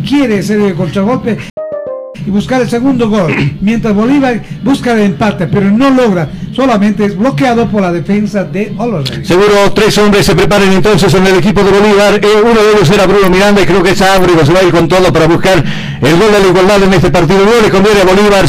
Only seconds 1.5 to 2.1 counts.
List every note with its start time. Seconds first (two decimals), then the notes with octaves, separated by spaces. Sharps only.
1.57 D#5
1.72 D5
1.87 C5